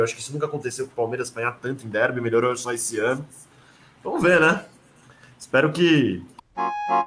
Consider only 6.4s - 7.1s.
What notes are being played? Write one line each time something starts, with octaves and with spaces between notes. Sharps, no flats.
F#3 A#3 C#4 F4 G#5
F#3 A#3 C#4 F4